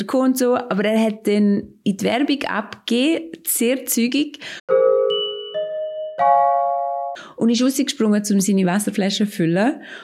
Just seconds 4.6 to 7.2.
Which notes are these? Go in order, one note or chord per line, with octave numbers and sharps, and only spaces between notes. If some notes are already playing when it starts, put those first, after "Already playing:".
G#4 A#4 C5
F#7
D#5
C#5 F5 G#5 C#6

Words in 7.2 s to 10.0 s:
und ist rausgesprungen, um seine Wasserflasche zu füllen.